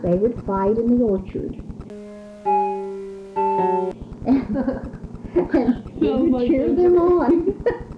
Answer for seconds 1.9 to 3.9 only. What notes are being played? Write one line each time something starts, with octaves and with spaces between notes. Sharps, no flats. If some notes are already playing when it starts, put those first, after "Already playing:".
Already playing: G#3
G3 G#5
G3 A5
F#3